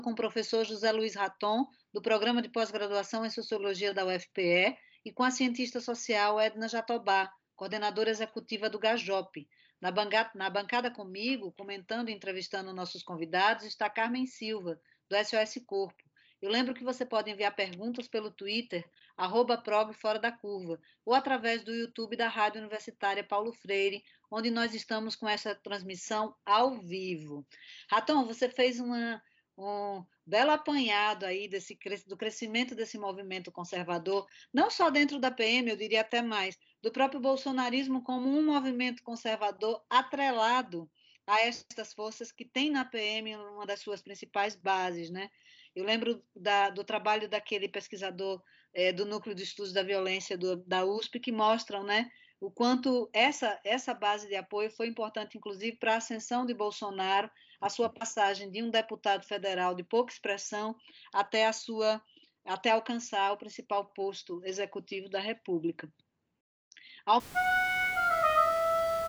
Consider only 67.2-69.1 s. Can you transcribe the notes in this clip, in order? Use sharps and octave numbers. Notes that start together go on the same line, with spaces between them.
F#5
F5
E5
D#5
E5